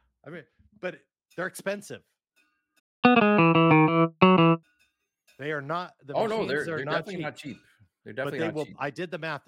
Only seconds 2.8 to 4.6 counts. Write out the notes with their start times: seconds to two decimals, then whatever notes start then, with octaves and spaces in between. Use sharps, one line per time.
3.05 B3
3.16 A#3
3.21 G#3
3.38 E3
3.55 E3
3.71 D#3
3.88 E3
4.22 F#3
4.38 E3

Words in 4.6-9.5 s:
They are not. The oh no, they're, they're not definitely cheap, not cheap. They're But definitely they not will. cheap. I did the math.